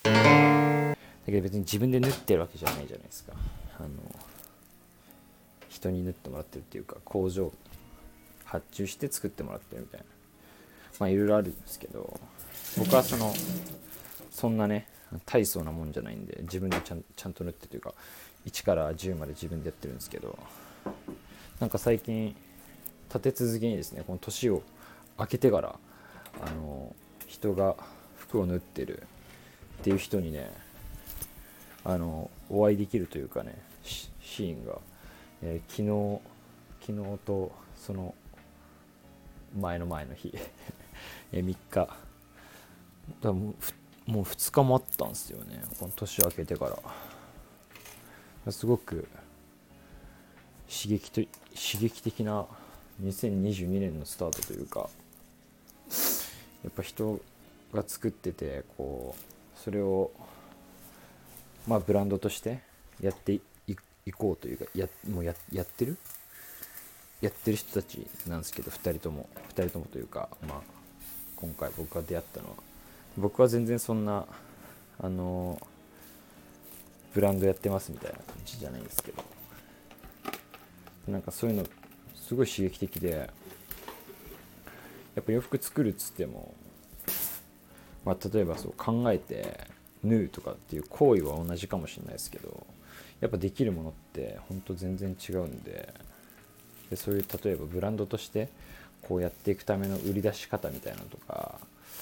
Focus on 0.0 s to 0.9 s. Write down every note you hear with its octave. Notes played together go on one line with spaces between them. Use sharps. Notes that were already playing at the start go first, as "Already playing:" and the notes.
A2
A#3
D3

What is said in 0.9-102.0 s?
けど別に自分で縫ってるわけじゃないじゃないですか。あの人に縫ってもらってるっていうか工場発注して作ってもらってるみたいな。まあいろいろあるんですけど僕はそのそんなね大層なもんじゃないんで自分でちゃんちゃんと縫ってというか 1から10まで自分でやってるんですけど なんか最近立て続けにですねこの年を明けてからあの人が服を縫ってるっていう人にねあのお会いできるというかねシーンが、えー、昨日昨日とその前の前の日。え3日。だも うもう2日もあったんですよね。この年明けてから。すごく刺激と刺激的な 2022年のスタートというか やっぱ人が作っててこうそれをまあブランドとしてやっていこうというかやもうややってる やってる人たちなんですけど2人とも。2人ともというかまあ 今回僕が出会ったのは。僕は全然そんなあのブランドやってますみたいな感じじゃないんですけど。なんかそういうのすごい刺激的でやっぱ洋服作るっつっても、まあ、例えばそう考えて縫うとかっていう行為は同じかもしれないですけどやっぱできるものってほんと全然違うんででそういう例えばブランドとしてこうやっていくための売り出し方みたいなのとか